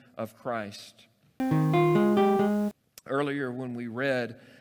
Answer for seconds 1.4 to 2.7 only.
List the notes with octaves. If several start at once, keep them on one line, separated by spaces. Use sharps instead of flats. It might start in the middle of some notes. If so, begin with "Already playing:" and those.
Already playing: C4
D#3
F4
G#3
G4
G#3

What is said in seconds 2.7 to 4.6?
Earlier, when we read